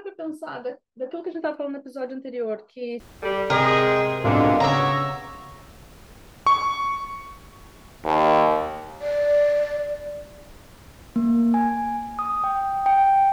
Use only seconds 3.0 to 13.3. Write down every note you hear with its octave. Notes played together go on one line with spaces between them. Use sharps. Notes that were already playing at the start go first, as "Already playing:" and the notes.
G3 A4
C3 G#3 G#4 A#4 C5 G5
C2 B2 D3 G#3 A#3 D4 F4
C#3 B3 C#5 E5 A#5 D6
C#6
D#2
D5
A#3
G#5
D#6
G5
G5